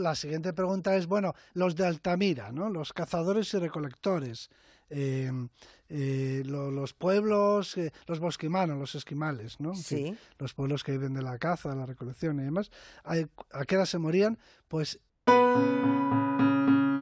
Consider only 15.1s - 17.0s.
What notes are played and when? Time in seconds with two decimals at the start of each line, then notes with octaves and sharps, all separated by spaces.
15.27 B3 B4
15.55 C#3
15.83 C#3
16.11 C#3
16.39 C#3
16.68 C#3